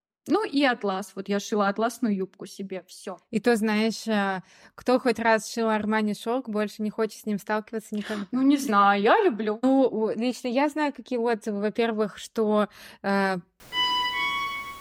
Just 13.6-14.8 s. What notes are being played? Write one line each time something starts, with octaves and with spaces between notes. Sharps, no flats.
B5
C#6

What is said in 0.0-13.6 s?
Ну и атлас. Вот я шила атласную юбку себе. Все. И то, знаешь, э, кто хоть раз шил Армани шелк, больше не хочет с ним сталкиваться никогда. Ну, не знаю, я люблю. Ну, лично я знаю, какие вот, во-первых, что э,